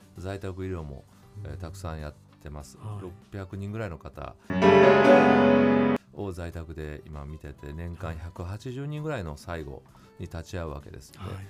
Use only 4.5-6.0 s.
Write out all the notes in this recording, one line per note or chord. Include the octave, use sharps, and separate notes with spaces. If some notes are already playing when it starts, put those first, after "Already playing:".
Already playing: F#2
C#3 G3 A3
F#2 F#3 G#3
C#3 B3 C#4